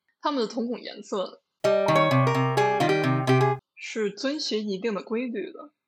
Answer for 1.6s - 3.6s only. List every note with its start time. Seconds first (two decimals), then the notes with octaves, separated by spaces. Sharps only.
1.64 G3 D#5
1.88 D#3
1.95 C#5
2.11 C3
2.27 A#4
2.35 C3
2.57 G3 G#4
2.80 D#3 F4
2.89 G4
3.03 C3
3.27 C3 G4
3.41 G#4